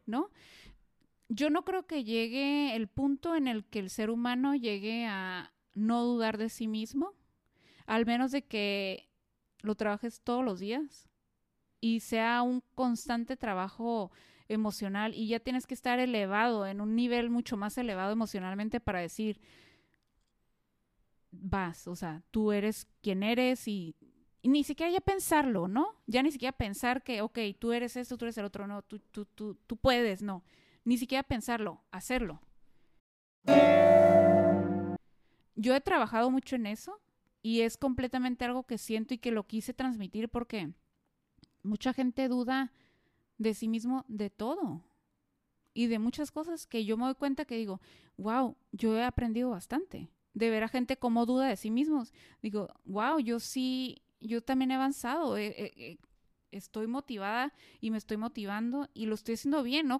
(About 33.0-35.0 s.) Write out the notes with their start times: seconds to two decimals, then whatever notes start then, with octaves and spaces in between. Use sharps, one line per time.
33.48 G2 F3 C#4 D4 F#4 E5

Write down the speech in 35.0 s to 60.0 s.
Yo he trabajado mucho en eso y es completamente algo que siento y que lo quise transmitir porque mucha gente duda de sí mismo de todo y de muchas cosas que yo me doy cuenta que digo, wow, yo he aprendido bastante de ver a gente como duda de sí mismos. Digo, wow, yo sí, yo también he avanzado, eh, eh, eh, estoy motivada y me estoy motivando y lo estoy haciendo bien, ¿no?